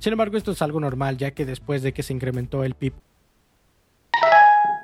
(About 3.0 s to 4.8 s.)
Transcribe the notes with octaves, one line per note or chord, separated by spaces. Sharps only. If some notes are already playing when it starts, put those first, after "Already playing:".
A#5
E5
G#5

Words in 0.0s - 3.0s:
Sin embargo, esto es algo normal, ya que después de que se incrementó el PIB